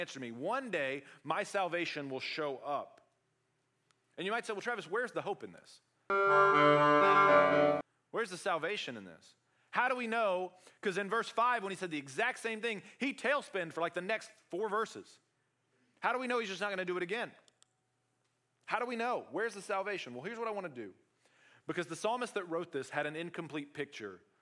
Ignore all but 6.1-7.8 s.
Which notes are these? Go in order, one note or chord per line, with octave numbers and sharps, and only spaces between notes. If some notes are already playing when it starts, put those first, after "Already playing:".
Already playing: G3
D3
D3
D3
D3 G3
G3
F#2 D4
D3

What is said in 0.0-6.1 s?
answer me. One day my salvation will show up. And you might say, well, Travis, where's the hope in this?